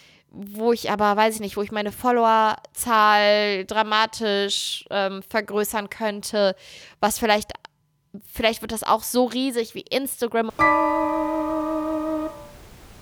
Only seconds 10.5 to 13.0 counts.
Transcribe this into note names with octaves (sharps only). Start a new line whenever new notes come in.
D#4 D5 A5 B5 D6 B6